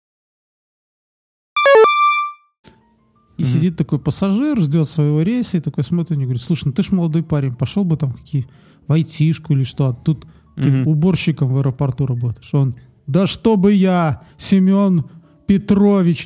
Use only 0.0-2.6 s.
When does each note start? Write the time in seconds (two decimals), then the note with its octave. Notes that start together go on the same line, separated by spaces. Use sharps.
1.56 D6
1.66 C#5
1.75 A4
1.84 D6